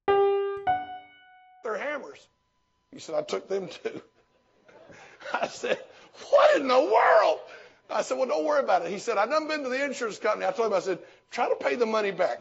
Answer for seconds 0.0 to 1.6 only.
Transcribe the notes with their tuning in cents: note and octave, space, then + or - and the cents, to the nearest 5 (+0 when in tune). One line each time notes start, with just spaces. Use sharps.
G4 +25
F#5 +0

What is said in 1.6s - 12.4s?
their hammers. He said, I took them too. I said, what in the world? I said, well, don't worry about it. He said, I've done been to the insurance company. I told him, I said, try to pay the money back.